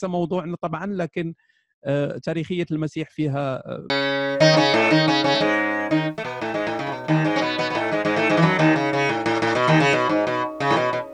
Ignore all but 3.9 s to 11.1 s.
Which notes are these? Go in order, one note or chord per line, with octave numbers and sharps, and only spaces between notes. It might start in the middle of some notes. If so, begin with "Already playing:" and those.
Already playing: C#3 C#4
D#3 D#4
B3
C#3 C#4
A2 A3
D#3 D#4
C#3 C#4
C#3 C#4
A3
G#2 G#3
D#3 D#4
A3
B2 B3
A2 A3
G#2 G#3
A2
C#3
A2
B2
D#2 D#3
G#2 G#3
C#4
B2 B3
B2 B3
B3
A2 A3
G#2 G#3
G#2 G#3
A2 A3
G#2 G#3
E3
F#2 F#3
D#2 D#3
C#3
C#3
A2
A2
A2
B2
D#2 D#3
C#3
B2
G#2
B2
C#3
A2
B2
B2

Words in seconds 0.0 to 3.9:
موضوعنا طبعا لكن أه، تاريخية المسيح فيها